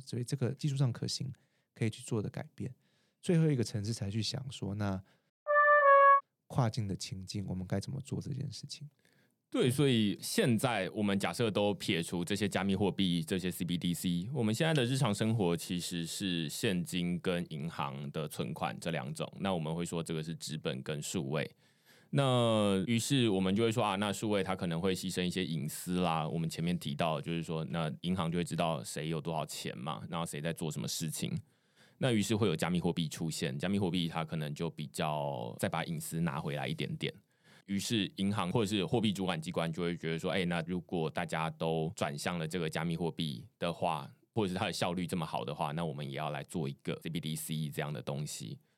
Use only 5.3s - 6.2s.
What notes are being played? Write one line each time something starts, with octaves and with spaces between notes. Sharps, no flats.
D5
C#5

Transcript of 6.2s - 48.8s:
跨境的情境，我们该怎么做这件事情？对，所以现在我们假设都撇除这些加密货币、这些 CBDC，我们现在的日常生活其实是现金跟银行的存款这两种。那我们会说这个是纸本跟数位。那于是我们就会说啊，那数位它可能会牺牲一些隐私啦。我们前面提到就是说，那银行就会知道谁有多少钱嘛，然后谁在做什么事情。那于是会有加密货币出现，加密货币它可能就比较再把隐私拿回来一点点。于是，银行或者是货币主管机关就会觉得说：“哎，那如果大家都转向了这个加密货币的话，或者是它的效率这么好的话，那我们也要来做一个 CBDC 这样的东西。”